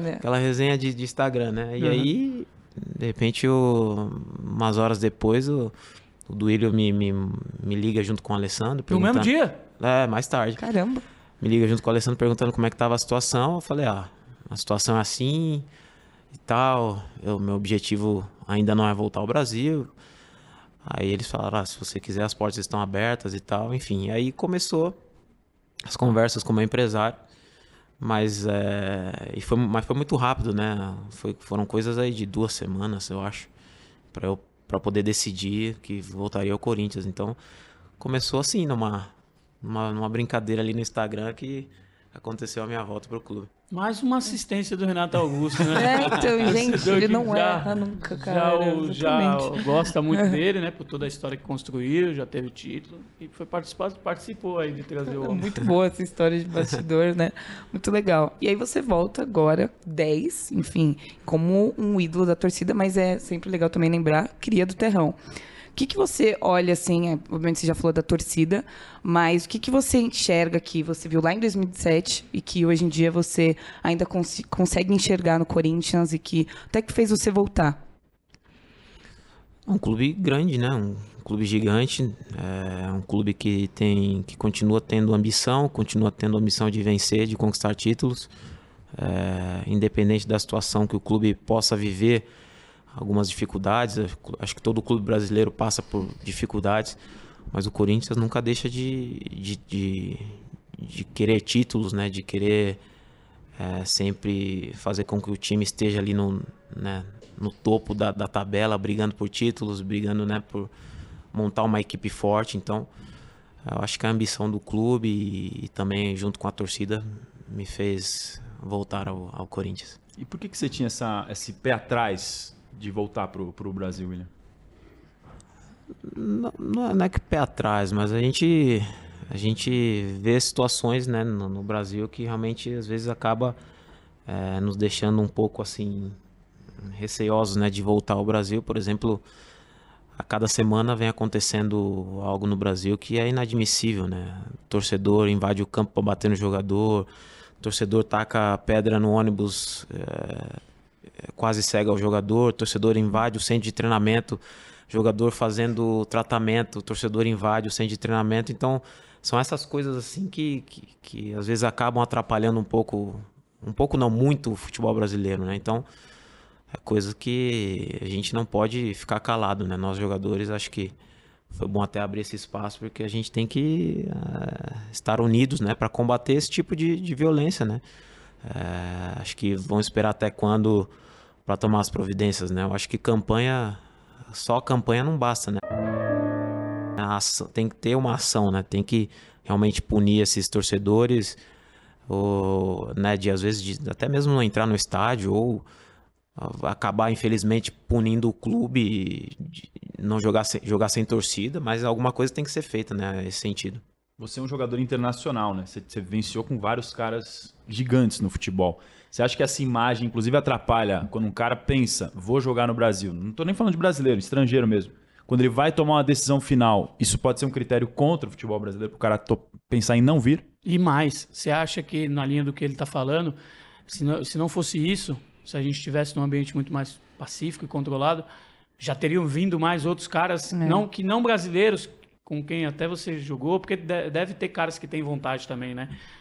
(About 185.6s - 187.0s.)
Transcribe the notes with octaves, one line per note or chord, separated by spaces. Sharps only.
D#5
A2 E5
C5
C#5
D5
D#5
D4 E5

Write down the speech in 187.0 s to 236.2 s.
Ação, tem que ter uma ação, né? Tem que realmente punir esses torcedores, ou, né? De às vezes de, até mesmo não entrar no estádio ou acabar infelizmente punindo o clube, não jogar sem, jogar sem torcida, mas alguma coisa tem que ser feita, né? Nesse sentido. Você é um jogador internacional, né? Você, você venceu com vários caras gigantes no futebol. Você acha que essa imagem, inclusive, atrapalha quando um cara pensa, vou jogar no Brasil? Não estou nem falando de brasileiro, estrangeiro mesmo quando ele vai tomar uma decisão final, isso pode ser um critério contra o futebol brasileiro para o cara pensar em não vir? E mais, você acha que, na linha do que ele está falando, se não, se não fosse isso, se a gente estivesse num ambiente muito mais pacífico e controlado, já teriam vindo mais outros caras, é. não que não brasileiros, com quem até você jogou, porque deve ter caras que têm vontade também, né?